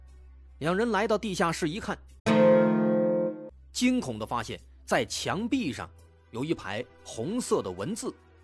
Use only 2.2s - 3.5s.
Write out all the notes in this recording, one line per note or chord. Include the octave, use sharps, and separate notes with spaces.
D#3 F3 A3